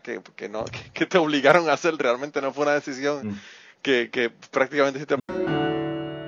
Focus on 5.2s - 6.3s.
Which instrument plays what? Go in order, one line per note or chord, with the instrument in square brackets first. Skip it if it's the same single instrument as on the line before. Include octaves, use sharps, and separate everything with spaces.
[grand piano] F#3 [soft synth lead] E4
[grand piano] D3